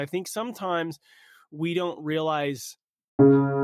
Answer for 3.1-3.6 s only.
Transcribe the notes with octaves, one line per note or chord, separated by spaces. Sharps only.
C#3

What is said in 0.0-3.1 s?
I think sometimes we don't realize,